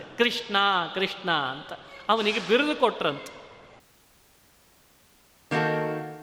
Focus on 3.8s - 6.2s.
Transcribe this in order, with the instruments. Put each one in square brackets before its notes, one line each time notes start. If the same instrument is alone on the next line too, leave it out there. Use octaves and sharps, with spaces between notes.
[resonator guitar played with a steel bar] D#3 A#3 D#4 F#4 A4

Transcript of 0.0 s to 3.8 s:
ಕೃಷ್ಣ ಕೃಷ್ಣ ಅಂತ. ಅವನಿಗೆ ಬಿರುದು ಕೊಟ್ರಂತೆ.